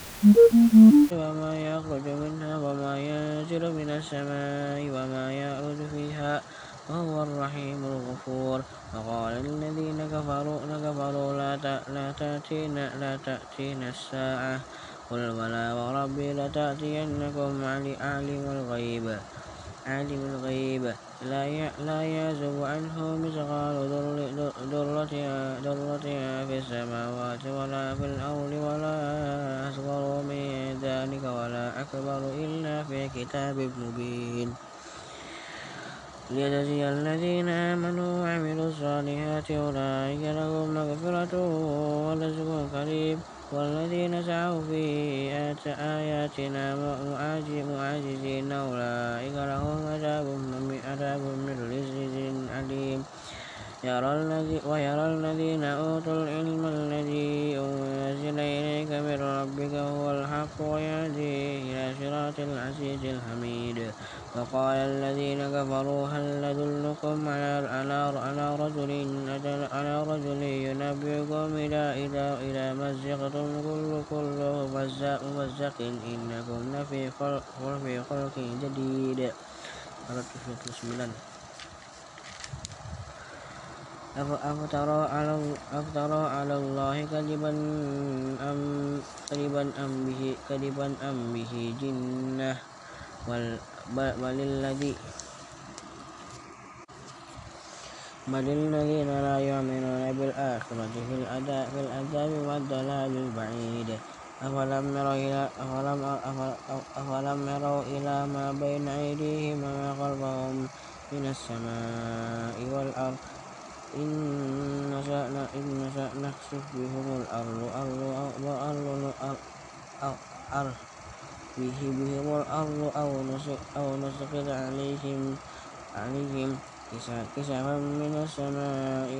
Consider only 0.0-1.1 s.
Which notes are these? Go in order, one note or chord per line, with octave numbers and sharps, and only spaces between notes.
G#3
A#4
A#3
A3
D4